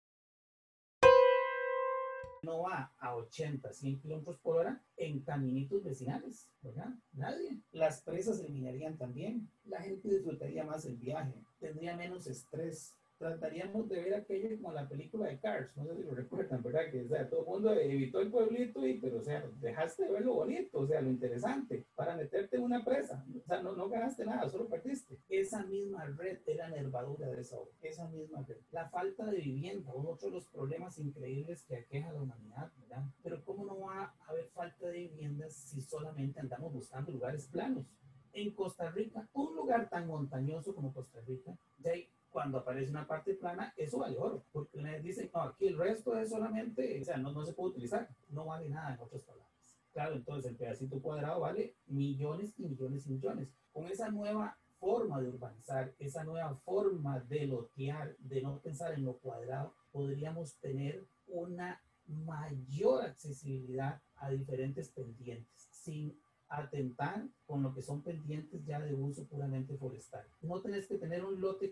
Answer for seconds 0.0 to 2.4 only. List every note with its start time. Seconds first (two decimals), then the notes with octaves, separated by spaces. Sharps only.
1.03 B4 C5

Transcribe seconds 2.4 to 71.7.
no va a 80, 100 kilómetros por hora en caminitos vecinales, ¿verdad? Nadie. Las presas eliminarían también. La gente disfrutaría más el viaje, tendría menos estrés, trataríamos de ver aquello como la película de Cars, no sé si lo recuerdan, ¿verdad? Que o sea, todo el mundo evitó el pueblito y, pero o sea, dejaste de ver lo bonito, o sea, lo interesante, para meterte en una presa, o sea, no, no ganaste nada, solo perdiste. Esa misma red era nervadura de esa obra, esa misma red. La falta de vivienda, uno de los problemas increíbles que aqueja a la humanidad, ¿verdad? Pero ¿cómo no va a haber falta de viviendas si solamente andamos buscando lugares planos? En Costa Rica, un lugar tan montañoso como Costa Rica, de ahí cuando aparece una parte plana, eso vale oro, porque vez dicen, no, aquí el resto es solamente, o sea, no, no se puede utilizar, no vale nada en otras palabras. Claro, entonces el pedacito cuadrado vale millones y millones y millones. Con esa nueva forma de urbanizar, esa nueva forma de lotear, de no pensar en lo cuadrado, podríamos tener una mayor accesibilidad a diferentes pendientes, sin atentar con lo que son pendientes ya de uso puramente forestal. No tenés que tener un lote